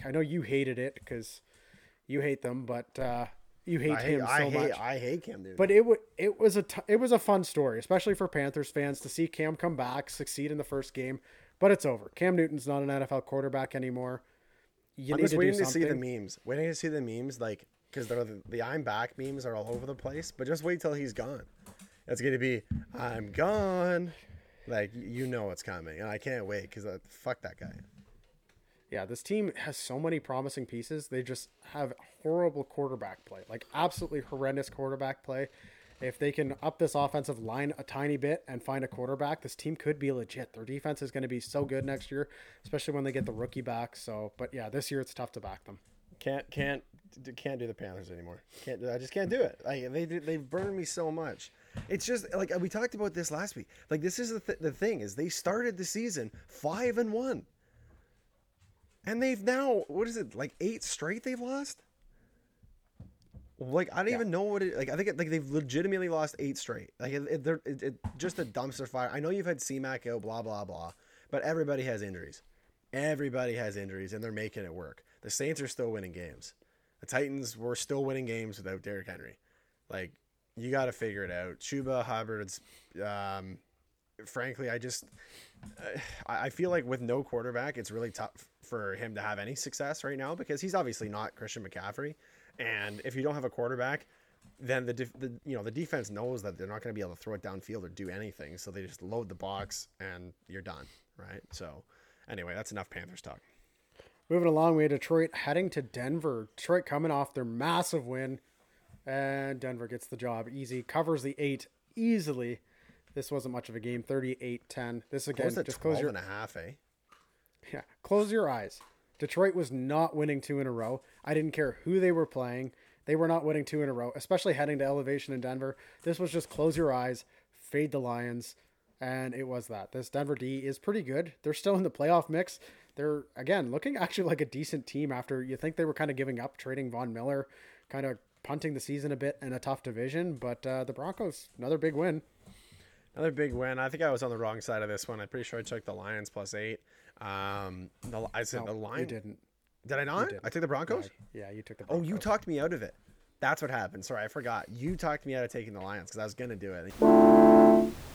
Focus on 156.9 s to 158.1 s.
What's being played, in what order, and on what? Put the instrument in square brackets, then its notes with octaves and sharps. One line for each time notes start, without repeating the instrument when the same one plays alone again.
[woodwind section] D3 A3 C4 E4 F4